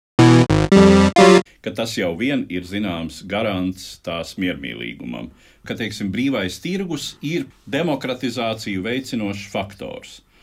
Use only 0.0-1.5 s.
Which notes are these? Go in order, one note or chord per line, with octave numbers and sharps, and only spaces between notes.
B2 E3
G#1
F2 G3
F#3 G3 F4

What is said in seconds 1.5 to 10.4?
ka tas jau vien ir zināms garants tās miermīlīgumam. Ka, teiksim, brīvais tirgus ir demokratizāciju veicinošs faktors.